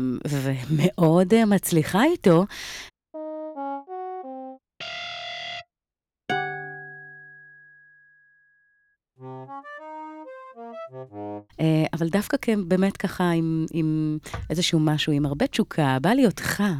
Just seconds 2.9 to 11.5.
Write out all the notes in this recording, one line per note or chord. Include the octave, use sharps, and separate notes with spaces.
D#4
C#4
F#4
C4
E5 F5
D3 G4 F#5 G#6
C3
C#4
D5
D#4
C5
A#3
E5
C3
G#2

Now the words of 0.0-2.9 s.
ומאוד אה, מצליחה איתו,